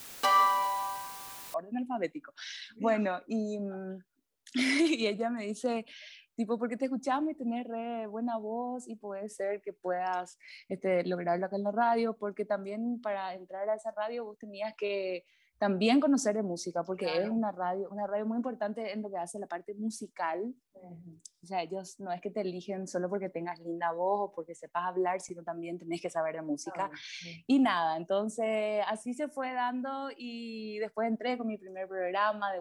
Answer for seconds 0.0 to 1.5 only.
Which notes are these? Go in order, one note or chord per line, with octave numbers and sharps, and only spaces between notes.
D5 G5 B5